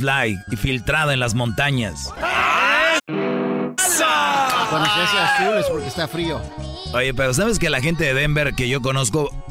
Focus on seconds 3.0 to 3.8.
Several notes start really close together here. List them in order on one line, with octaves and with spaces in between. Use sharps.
D#3 G3 E4 B3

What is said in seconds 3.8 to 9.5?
Cuando se hace azul es porque está frío. Oye, pero ¿sabes que la gente de Denver que yo conozco